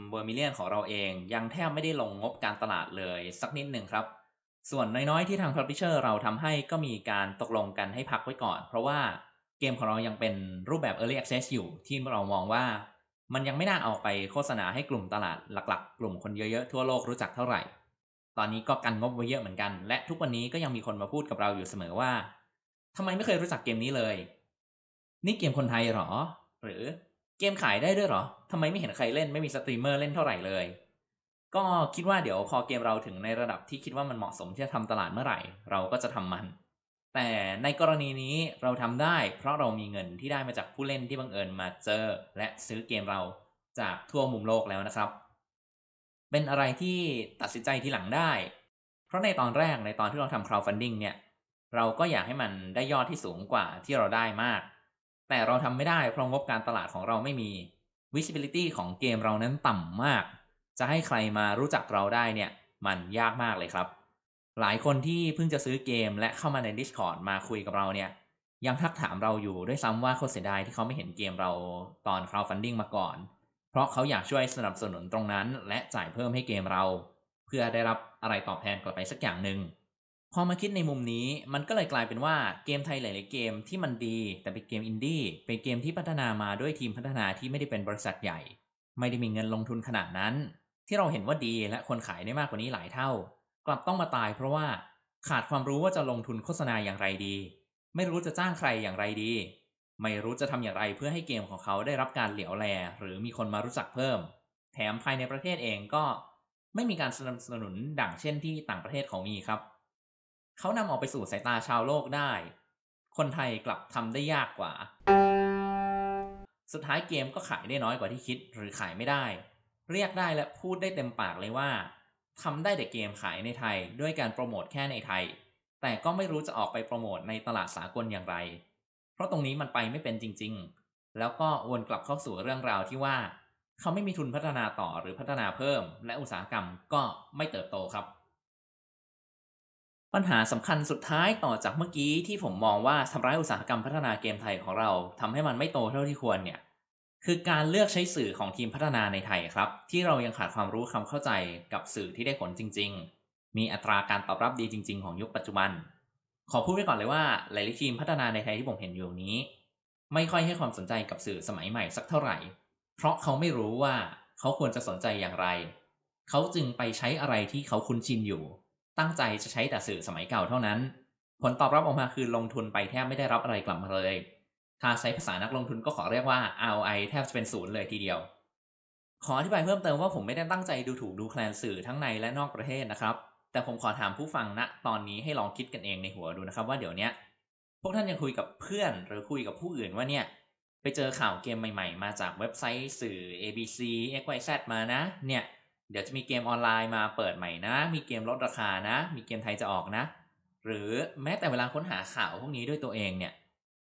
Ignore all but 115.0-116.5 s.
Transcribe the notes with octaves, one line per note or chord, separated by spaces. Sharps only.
G3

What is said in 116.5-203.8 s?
สุดท้ายเกมก็ขายได้น้อยกว่าที่คิด หรือขายไม่ได้เรียกได้และพูดได้เต็มปากเลยว่าทำได้แต่เกมขายในไทยด้วยการโปรโมทแค่ในไทยแต่ก็ไม่รู้จะออกไปโปรโมทในตลาดสากลอย่างไรเพราะตรงนี้มันไปไม่เป็นจริงๆ แล้วก็วนกลับเข้าสู่เรื่องราวที่ว่าเขาไม่มีทุนพัฒนาต่อหรือพัฒนาเพิ่ม และอุตสาหกรรมก็ไม่เติบโตครับปัญหาสำคัญสุดท้ายต่อจากเมื่อกี้ที่ผมมองว่าทำร้ายอุตสาหกรรมพัฒนาเกมไทยของเราทำให้มันไม่โตเท่าที่ควรเนี่ยคือการเลือกใช้สื่อของทีมพัฒนาในไทยครับ ที่เรายังขาดความรู้ความเข้าใจกับสื่อที่ได้ผลจริงๆ มีอัตราการตอบรับดีจริง ๆ ของยุคปัจจุบันขอพูดไว้ก่อนเลยว่าหลายๆทีมพัฒนาในไทยที่ผมเห็นอยู่นี้ไม่ค่อยให้ความสนใจกับสื่อสมัยใหม่สักเท่าไหร่เพราะเขาไม่รู้ว่าเขาควรจะสนใจอย่างไรเขาจึงไปใช้อะไรที่เขาคุ้นชินอยู่ตั้งใจจะใช้แต่สื่อสมัยเก่าเท่านั้นผลตอบรับออกมาคือลงทุนไปแทบไม่ได้รับอะไรกลับมาเลยถ้าใช้ภาษานักลงทุนก็ขอเรียกว่า ROI แทบจะเป็นศูนย์เลยทีเดียว ขออธิบายเพิ่มเติมว่าผมไม่ได้ตั้งใจดูถูกดูแคลนสื่อทั้งในและนอกประเทศนะครับแต่ผมขอถามผู้ฟังณนะตอนนี้ให้ลองคิดกันเองในหัวดูนะครับ ว่าเดี๋ยวนี้พวกท่านยังคุยกับเพื่อนหรือคุยกับผู้อื่นว่าเนี่ย ไปเจอข่าวเกมใหม่ๆ มาจากเว็บไซต์สื่อ ABC XYZ มานะ เนี่ย เดี๋ยวจะมีเกมออนไลน์มาเปิดใหม่นะ มีเกมลดราคานะ มีเกมไทยจะออกนะหรือแม้แต่เวลาค้นหาข่าวพวกนี้ด้วยตัวเองเนี่ย